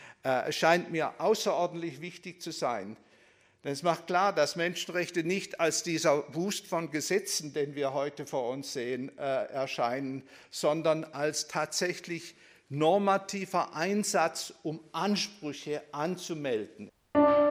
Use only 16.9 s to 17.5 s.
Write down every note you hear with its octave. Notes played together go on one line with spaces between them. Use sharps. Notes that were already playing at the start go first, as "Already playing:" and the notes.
D4